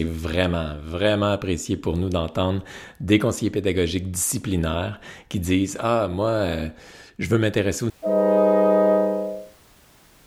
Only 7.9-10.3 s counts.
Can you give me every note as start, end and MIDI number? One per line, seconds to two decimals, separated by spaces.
8.05 9.47 55
8.05 9.47 63
8.05 9.47 68
8.05 9.47 71
8.05 9.47 72
8.05 9.47 75